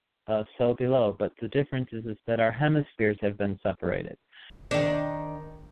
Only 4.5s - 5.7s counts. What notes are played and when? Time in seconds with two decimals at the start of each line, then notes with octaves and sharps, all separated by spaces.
4.71 D#3 D4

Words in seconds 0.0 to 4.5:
uh, so below. But the difference is, is that our hemispheres have been separated.